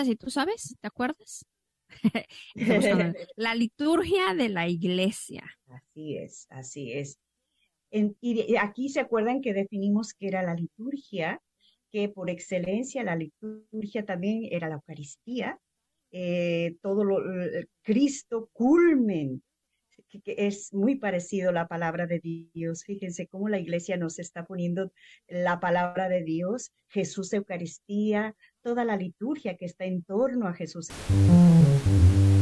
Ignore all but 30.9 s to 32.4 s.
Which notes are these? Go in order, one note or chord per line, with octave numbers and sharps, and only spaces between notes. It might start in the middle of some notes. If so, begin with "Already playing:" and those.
G2
F3
E3
C#3
G2
F2
G2